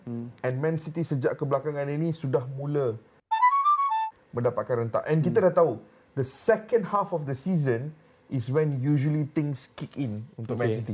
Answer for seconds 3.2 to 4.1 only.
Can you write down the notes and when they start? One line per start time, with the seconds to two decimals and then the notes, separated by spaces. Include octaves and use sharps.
3.31 A5
3.41 B5
3.50 C#6
3.63 D6
3.76 C#6
3.90 A5